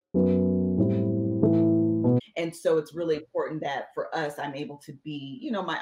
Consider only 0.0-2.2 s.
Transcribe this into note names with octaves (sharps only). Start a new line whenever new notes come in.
F#2 F#3 B3
A2 G3 C4 E4
A2 E3 A3
B2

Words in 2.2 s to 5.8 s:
And so it's really important that for us, I'm able to be, you know, my